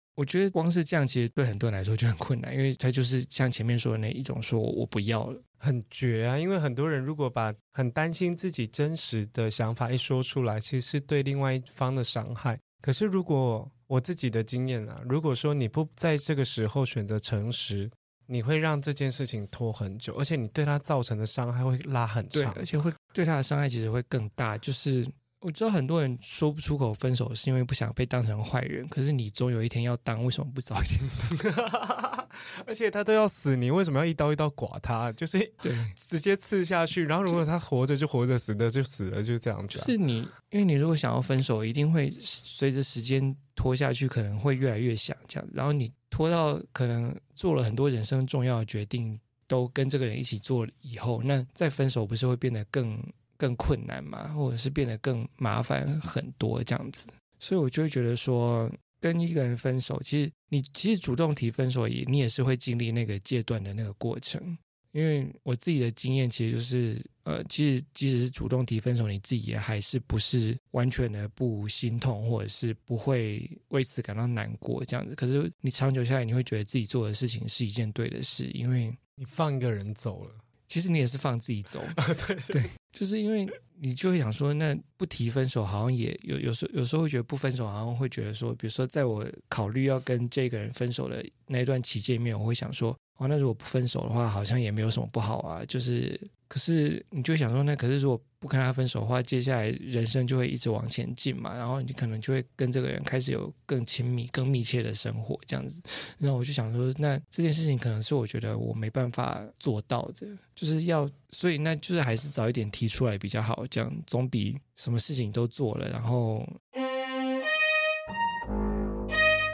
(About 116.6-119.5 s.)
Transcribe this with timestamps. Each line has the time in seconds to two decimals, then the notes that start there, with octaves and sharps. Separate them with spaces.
116.75 C4
117.44 D#5
118.08 A#5
118.45 G#1
119.11 D#5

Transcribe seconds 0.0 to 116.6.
我觉得光是这样，其实对很多人来说就很困难，因为他就是像前面说的那一种，说我不要了，很绝啊。因为很多人如果把很担心自己真实的想法一说出来，其实是对另外一方的伤害。可是如果我自己的经验啊，如果说你不在这个时候选择诚实，你会让这件事情拖很久，而且你对他造成的伤害会拉很长，而且会对他的伤害其实会更大，就是。我知道很多人说不出口分手是因为不想被当成坏人，可是你总有一天要当，为什么不早一点？而且他都要死，你为什么要一刀一刀剐他？就是对，直接刺下去。然后如果他活着就活着，死的就死了，就这样子。是你，因为你如果想要分手，一定会随着时间拖下去，可能会越来越想这样。然后你拖到可能做了很多人生重要的决定，都跟这个人一起做了以后，那再分手不是会变得更？更困难嘛，或者是变得更麻烦很多这样子，所以我就会觉得说，跟一个人分手，其实你其实主动提分手也，你也是会经历那个阶段的那个过程，因为我自己的经验其实就是，呃，其实即使是主动提分手，你自己也还是不是完全的不心痛，或者是不会为此感到难过这样子。可是你长久下来，你会觉得自己做的事情是一件对的事，因为你放一个人走了，其实你也是放自己走。对对，就是因为你就会想说，那不提分手好像也有有时候有时候会觉得不分手好像会觉得说，比如说在我考虑要跟这个人分手的那段期间里面，我会想说。哦，那如果不分手的话，好像也没有什么不好啊。就是，可是你就想说，那可是如果不跟他分手的话，接下来人生就会一直往前进嘛。然后你可能就会跟这个人开始有更亲密、更密切的生活，这样子。然后我就想说，那这件事情可能是我觉得我没办法做到的，就是要，所以那就是还是早一点提出来比较好，这样总比什么事情都做了，然后。